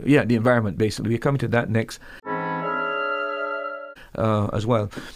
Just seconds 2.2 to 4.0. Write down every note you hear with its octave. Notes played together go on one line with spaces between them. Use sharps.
G#2 E3 C4 C#4 A4 B5
D4 G#4 C#5 E5 F6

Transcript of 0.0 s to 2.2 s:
I, yeah, the environment, basically. We're coming to that next